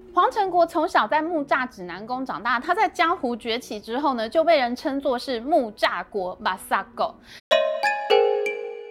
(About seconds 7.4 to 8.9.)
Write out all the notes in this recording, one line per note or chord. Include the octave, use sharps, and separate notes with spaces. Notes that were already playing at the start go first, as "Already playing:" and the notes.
C#5 D#5 E5 C6 D#7
G#5 G#6 A6 D#7
G#4 A#4 C5 G5 G#5
D7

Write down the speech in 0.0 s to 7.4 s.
黄成国从小在木栅指南宫长大，他在江湖崛起之后呢，就被人称作是木栅国马萨狗。